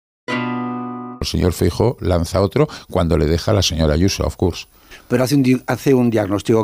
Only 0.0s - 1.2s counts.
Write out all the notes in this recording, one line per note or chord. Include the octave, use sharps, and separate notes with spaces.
B2 B3 D4 D#4 F4 B4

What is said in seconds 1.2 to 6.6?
el señor Feijo lanza otro, cuando le deja a la señora Ayuso, of course. Pero hace un, hace un diagnóstico